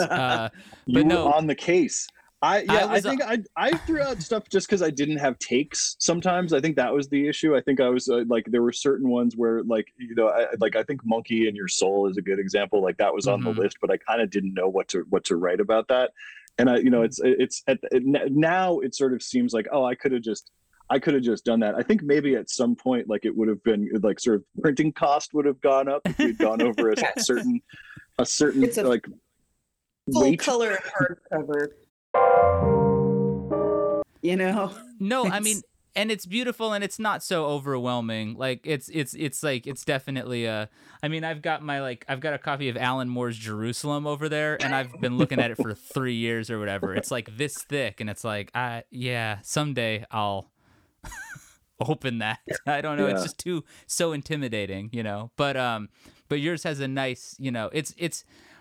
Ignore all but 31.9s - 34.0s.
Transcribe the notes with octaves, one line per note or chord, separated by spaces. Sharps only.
B4 C5 D5 F5 G5 C6
F2
D#2 C#3 G3 A#4
D#4 G#4 D5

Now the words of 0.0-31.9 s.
Uh, you but were no, on the case. I yeah, I, was, think I I threw out stuff just because I didn't have takes. Sometimes I think that was the issue. I think I was uh, like there were certain ones where like you know I, like I think Monkey in Your Soul is a good example. Like that was on Mhm. the list, but I kind of didn't know what to what to write about that. And I you know it's it's at it, now it sort of seems like oh I could have just I could have just done that. I think maybe at some point like it would have been like sort of printing cost would have gone up if we'd gone over a certain a certain It's a like Full weight. color hardcover,